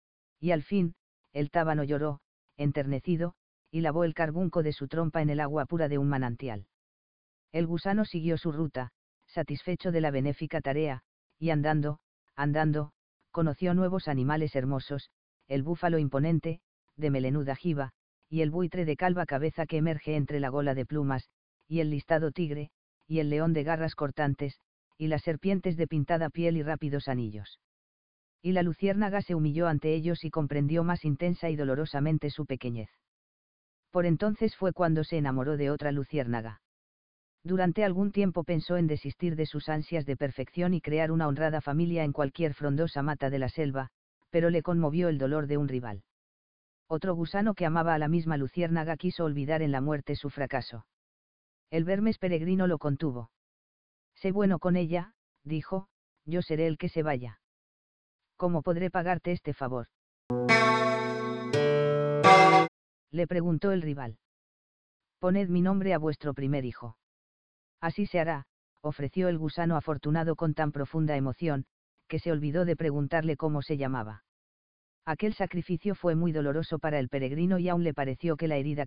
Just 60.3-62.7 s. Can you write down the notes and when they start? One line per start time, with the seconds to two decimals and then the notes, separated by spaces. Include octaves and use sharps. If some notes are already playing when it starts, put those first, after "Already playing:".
Already playing: B2
60.49 A3
61.53 D3
62.24 E3 F#3